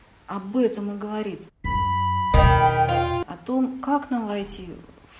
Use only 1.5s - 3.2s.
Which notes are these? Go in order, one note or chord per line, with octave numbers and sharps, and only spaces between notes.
F#2 B5
E2 B2 D#3 G5
F4